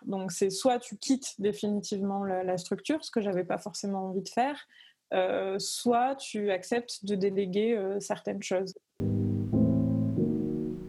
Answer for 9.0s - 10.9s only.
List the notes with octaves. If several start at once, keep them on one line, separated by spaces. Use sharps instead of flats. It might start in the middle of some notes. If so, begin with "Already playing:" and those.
Already playing: G#2 D#3 G3 B3
A2 E3 G#3 C4
D#3 F#3 A#3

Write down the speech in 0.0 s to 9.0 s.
Donc c'est soit tu quittes définitivement la, structure, ce que j'avais pas forcément envie de faire, euh, soit tu acceptes de déléguer euh, certaines choses.